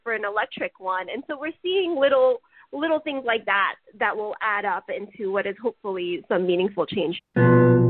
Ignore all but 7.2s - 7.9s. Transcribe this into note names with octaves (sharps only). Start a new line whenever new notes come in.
B1 A#2 F3 B3